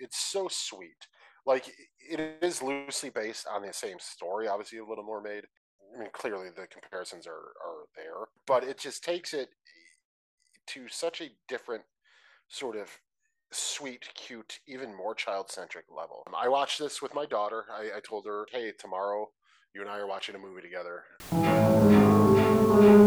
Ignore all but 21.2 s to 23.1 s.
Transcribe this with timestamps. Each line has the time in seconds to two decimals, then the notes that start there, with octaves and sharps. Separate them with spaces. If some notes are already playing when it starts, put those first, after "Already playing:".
21.32 E3
21.46 A2
21.63 A2
21.78 G#2
21.93 G#1
22.08 A3
22.23 C3
22.39 A3
22.53 A3
22.70 G#3
22.85 G#3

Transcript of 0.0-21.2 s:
It's so sweet. Like it is loosely based on the same story, obviously, of Little Mermaid. I mean, clearly the comparisons are are there, but it just takes it to such a different sort of sweet, cute, even more child centric level. I watched this with my daughter. I, I told her, "Hey, tomorrow you and I are watching a movie together.